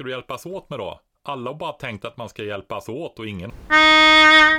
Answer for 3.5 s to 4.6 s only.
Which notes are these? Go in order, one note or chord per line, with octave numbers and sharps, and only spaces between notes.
D#4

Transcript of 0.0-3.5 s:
du hjälpas åt med då? Alla har bara tänkt att man ska hjälpas åt och ingen